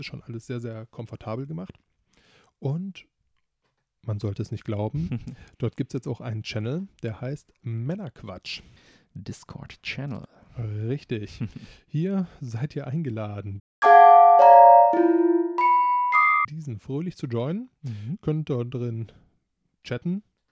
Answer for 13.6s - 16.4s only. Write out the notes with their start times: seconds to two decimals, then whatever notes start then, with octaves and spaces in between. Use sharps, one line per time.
13.82 G#4 F5 F#5 A5 D6 G#6
14.39 C#5 D5 F5 A#5
14.93 E4 F4
15.58 B5 C#7
16.12 D6 D#6 C7